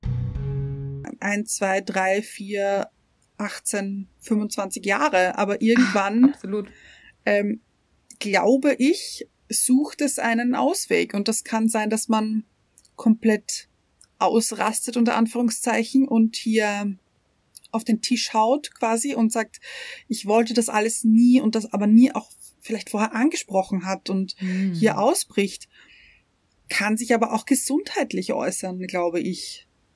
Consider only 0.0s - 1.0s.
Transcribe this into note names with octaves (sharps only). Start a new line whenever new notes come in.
F#2 B2
C#3